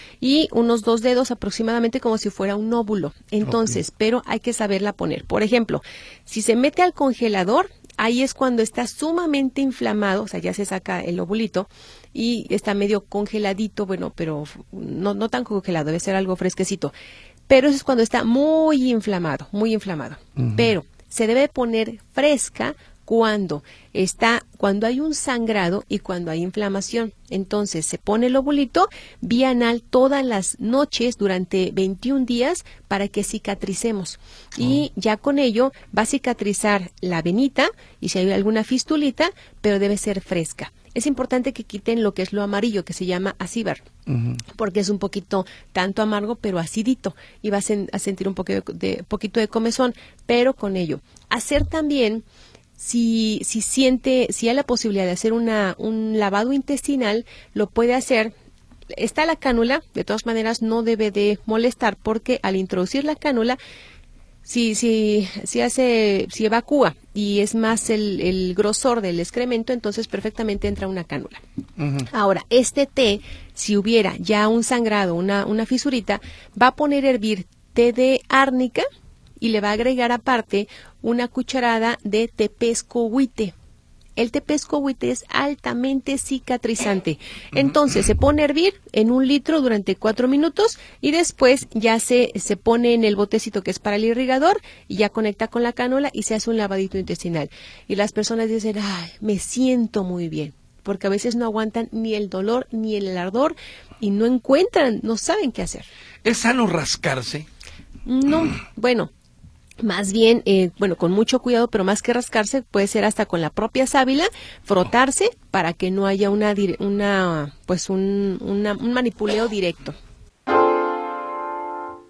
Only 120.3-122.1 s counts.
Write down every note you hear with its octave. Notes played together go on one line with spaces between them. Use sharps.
C4 D4 F4 G#4 A4 C5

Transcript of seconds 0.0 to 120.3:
y unos dos dedos aproximadamente como si fuera un óvulo. Entonces, pero hay que saberla poner. Por ejemplo, si se mete al congelador, ahí es cuando está sumamente inflamado, o sea, ya se saca el ovulito y está medio congeladito, bueno, pero no, no tan congelado, debe ser algo fresquecito. Pero eso es cuando está muy inflamado, muy inflamado. Pero se debe poner fresca cuando está, cuando hay un sangrado y cuando hay inflamación. Entonces se pone el ovulito anal todas las noches durante 21 días para que cicatricemos. Y oh. ya con ello va a cicatrizar la venita y si hay alguna fistulita, pero debe ser fresca es importante que quiten lo que es lo amarillo, que se llama acíbar, porque es un poquito tanto amargo, pero acidito, y vas a sentir un poquito de, poquito de comezón, pero con ello. Hacer también, si, si siente, si hay la posibilidad de hacer una, un lavado intestinal, lo puede hacer está la cánula, de todas maneras no debe de molestar porque al introducir la cánula si, si, si hace, si evacúa y es más el, grosor del excremento, entonces perfectamente entra una cánula. Ahora, este té, si hubiera ya un sangrado, una, una fisurita, va a poner a hervir té de árnica y le va a agregar aparte una cucharada de tepescohuite el tepescohuite es altamente cicatrizante. Entonces se pone a hervir en un litro durante cuatro minutos y después ya se, se pone en el botecito que es para el irrigador y ya conecta con la cánula y se hace un lavadito intestinal. Y las personas dicen, ay, me siento muy bien porque a veces no aguantan ni el dolor ni el ardor y no encuentran, no saben qué hacer. ¿Es sano rascarse? No, bueno, más bien, eh, bueno, con mucho cuidado, pero más que rascarse, puede ser hasta con la propia sábila, frotarse para que no haya una, una pues un, un manipuleo directo.